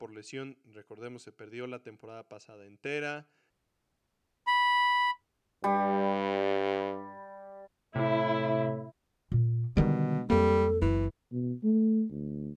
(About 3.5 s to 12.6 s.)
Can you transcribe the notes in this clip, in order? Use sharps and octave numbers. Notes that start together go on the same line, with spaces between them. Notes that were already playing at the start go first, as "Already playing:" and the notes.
B5
G2 G3
A2 C3 E4
A#2
B2 D3 D#3 G3 G#3 D4
F2 G3 A#3 A4
F#1 E3
B2
A3
D2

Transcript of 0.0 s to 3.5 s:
por lesión. Recordemos, se perdió la temporada pasada entera.